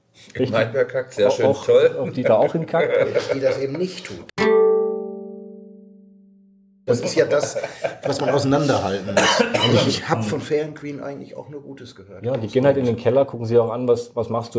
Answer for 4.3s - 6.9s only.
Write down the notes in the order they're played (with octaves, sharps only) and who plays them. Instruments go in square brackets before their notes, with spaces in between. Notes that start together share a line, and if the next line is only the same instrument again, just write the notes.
[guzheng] G3 A3 G4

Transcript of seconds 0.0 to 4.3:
richtig Weinberg kackt, sehr schön, auch, toll. ob die da auch hinkackt. dass die das eben nicht tut.